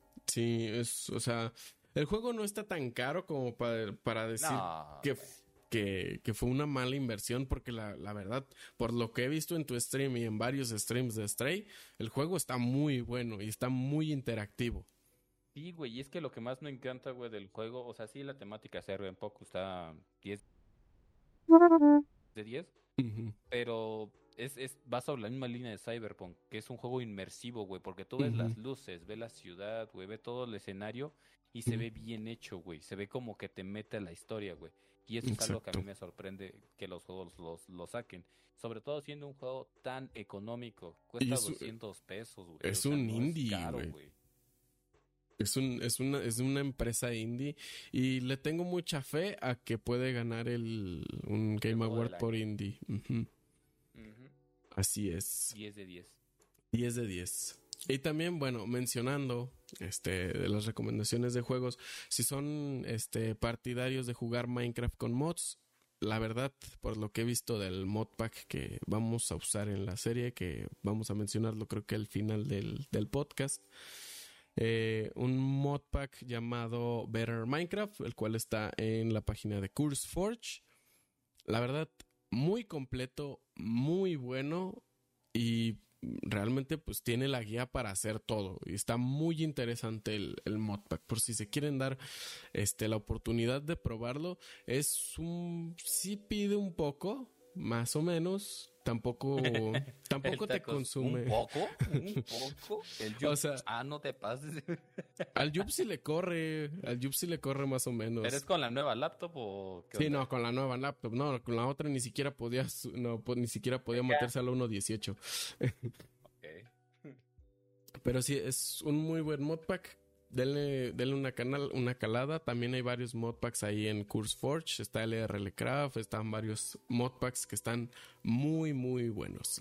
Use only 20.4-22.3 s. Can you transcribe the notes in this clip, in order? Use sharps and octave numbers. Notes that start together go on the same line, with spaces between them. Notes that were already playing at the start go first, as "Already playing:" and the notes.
E4
F4
E4
D4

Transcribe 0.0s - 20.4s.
Sí, es, o sea, el juego no está tan caro como para, para decir No, que. Que, que fue una mala inversión, porque la, la verdad, por lo que he visto en tu stream y en varios streams de Stray, el juego está muy bueno y está muy interactivo. Sí, güey, y es que lo que más me encanta, güey, del juego, o sea, sí, la temática se un poco, está 10